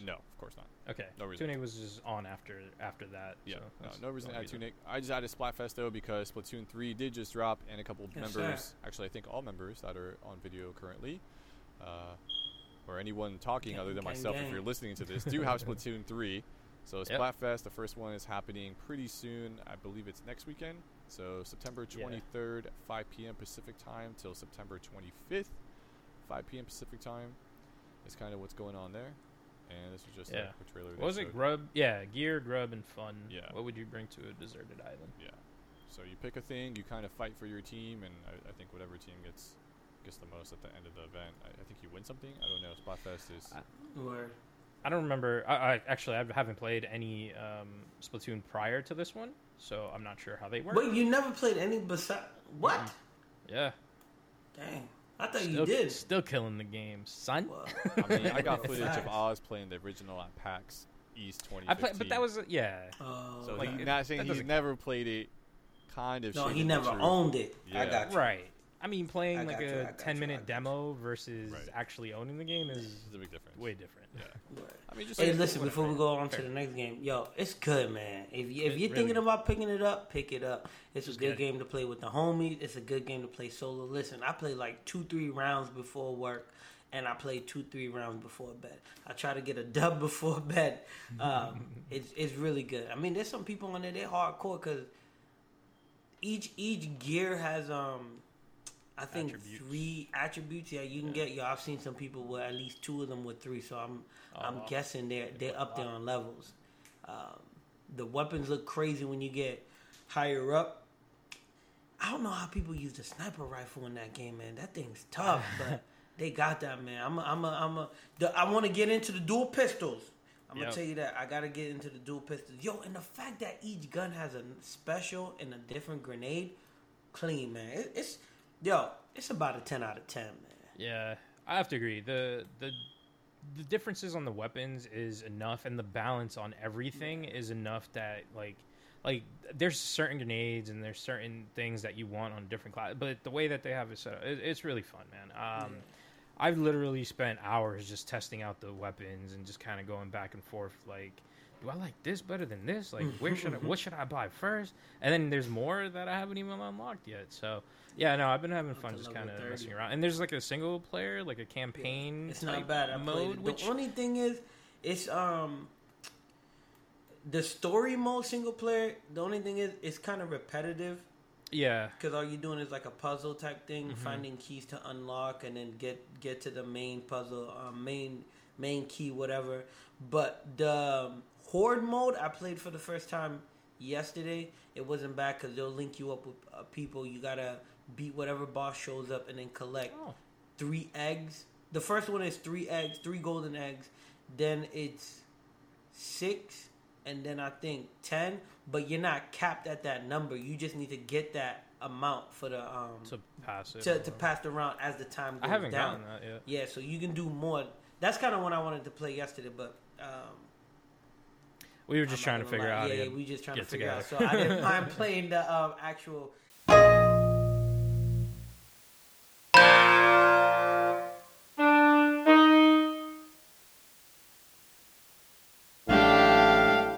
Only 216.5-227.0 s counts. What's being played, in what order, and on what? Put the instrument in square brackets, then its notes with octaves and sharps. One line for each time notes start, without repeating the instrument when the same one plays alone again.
[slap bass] A#1 F3 [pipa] F4 G#4 D#5
[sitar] A#2 F3 [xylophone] B5 G6
[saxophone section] D4
D#4
[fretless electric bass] A1 F#3 G#3 [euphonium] A2 [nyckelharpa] D4 G4 [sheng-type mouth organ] F5